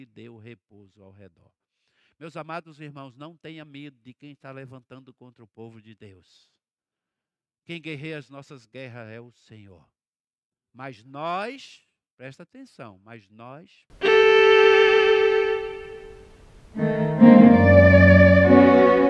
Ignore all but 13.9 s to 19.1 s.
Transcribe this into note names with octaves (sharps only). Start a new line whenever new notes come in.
G4 A4
D#3 A3
D3 D#3 G#3 A#3 C4
F#2 D5
B3 C#4 F#4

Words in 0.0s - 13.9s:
deu repouso ao redor. Meus amados irmãos, não tenha medo de quem está levantando contra o povo de Deus. Quem guerreia as nossas guerras é o Senhor. Mas nós, presta atenção, mas nós